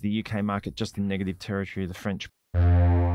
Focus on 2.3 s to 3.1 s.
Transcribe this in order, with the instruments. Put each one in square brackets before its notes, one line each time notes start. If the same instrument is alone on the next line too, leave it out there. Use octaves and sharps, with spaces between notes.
[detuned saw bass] F2